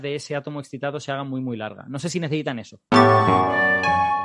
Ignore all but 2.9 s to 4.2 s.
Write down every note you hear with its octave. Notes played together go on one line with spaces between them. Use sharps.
A2 B3 G4 C#6 A6
F#2
D5
G#5 C#6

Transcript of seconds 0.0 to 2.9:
de ese átomo excitado se haga muy, muy larga. No sé si necesitan eso